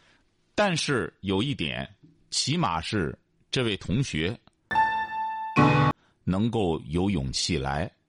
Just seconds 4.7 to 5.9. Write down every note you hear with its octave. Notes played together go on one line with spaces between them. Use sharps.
A5 A6
E2 B2 D3 C#6 D#7